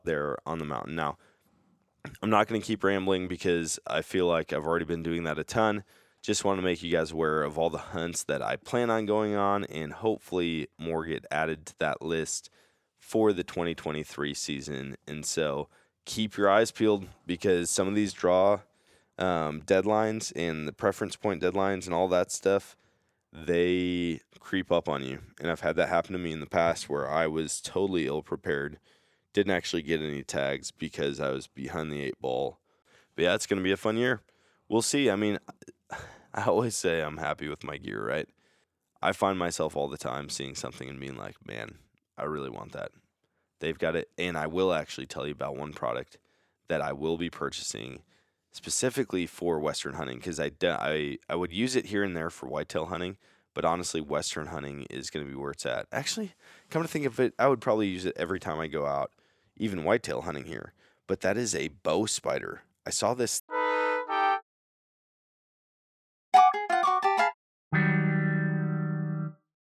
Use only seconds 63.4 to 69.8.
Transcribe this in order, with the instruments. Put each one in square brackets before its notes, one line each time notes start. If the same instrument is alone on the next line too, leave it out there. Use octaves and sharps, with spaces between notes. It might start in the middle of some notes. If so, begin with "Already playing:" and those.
[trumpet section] D#4 A4 B4
D#4 G4 A4 G5
[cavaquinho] F#5 G#5 A#5 D6
G#4
F4 F#5
F#4 C#6 D6
G4 A5
G#4 F5 A5 B5
[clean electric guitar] D#3 F#3 G3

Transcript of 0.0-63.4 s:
there on the mountain. Now, I'm not going to keep rambling because I feel like I've already been doing that a ton. Just want to make you guys aware of all the hunts that I plan on going on, and hopefully more get added to that list for the 2023 season. And so keep your eyes peeled because some of these draw um, deadlines and the preference point deadlines and all that stuff, they creep up on you. And I've had that happen to me in the past where I was totally ill prepared, didn't actually get any tags because I was behind the eight ball. But yeah, it's going to be a fun year. We'll see. I mean, I always say I'm happy with my gear, right? I find myself all the time seeing something and being like, man, I really want that. They've got it. And I will actually tell you about one product that I will be purchasing specifically for Western hunting because I, I, I would use it here and there for whitetail hunting. But honestly, Western hunting is going to be where it's at. Actually, come to think of it, I would probably use it every time I go out, even whitetail hunting here. but that is a bow spider. I saw this